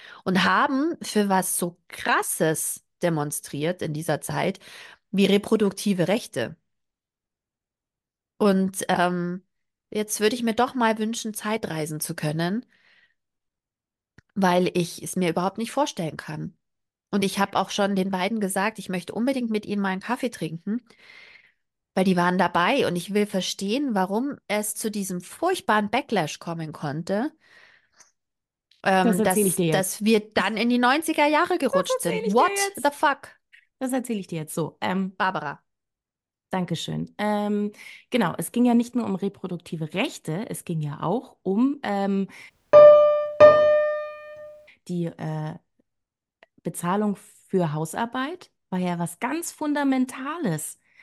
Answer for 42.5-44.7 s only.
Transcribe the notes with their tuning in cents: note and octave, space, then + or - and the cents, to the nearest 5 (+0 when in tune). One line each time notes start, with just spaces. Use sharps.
D5 +20
D5 +40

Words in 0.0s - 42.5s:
und haben für was so Krasses demonstriert in dieser Zeit wie reproduktive Rechte. Und ähm, jetzt würde ich mir doch mal wünschen, Zeitreisen zu können, weil ich es mir überhaupt nicht vorstellen kann. Und ich habe auch schon den beiden gesagt, ich möchte unbedingt mit ihnen mal einen Kaffee trinken, weil die waren dabei und ich will verstehen, warum es zu diesem furchtbaren Backlash kommen konnte, Das ähm, ich dass, dir jetzt. dass wir dann in die 90er Jahre Das gerutscht sind. ich What the fuck, Das erzähle ich dir jetzt so. Ähm, Barbara? Dankeschön. Ähm, genau, es ging ja nicht nur um reproduktive Rechte, es ging ja auch um ähm,